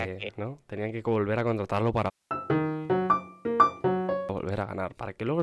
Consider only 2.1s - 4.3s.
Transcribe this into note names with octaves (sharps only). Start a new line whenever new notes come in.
E6
D#3
F#3
D6
A#3
D6
F#3
C#5